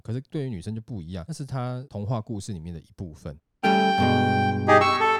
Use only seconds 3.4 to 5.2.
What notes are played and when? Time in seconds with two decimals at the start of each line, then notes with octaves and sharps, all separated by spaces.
3.64 G3 A3 C#4 G5
3.98 G2 B2 G#3
4.68 D#4 G4 G#4
4.81 G4 C#6 E6
5.00 A4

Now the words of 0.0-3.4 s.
可是对于女生就不一样，那是她童话故事里面的一部分。